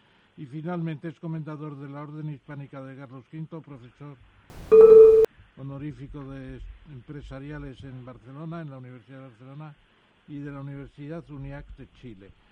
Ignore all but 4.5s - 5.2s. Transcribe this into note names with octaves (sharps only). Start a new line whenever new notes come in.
A4
A#4
A4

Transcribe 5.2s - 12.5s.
honorífico de empresariales en Barcelona, en la Universidad de Barcelona y de la Universidad UNIAC de Chile.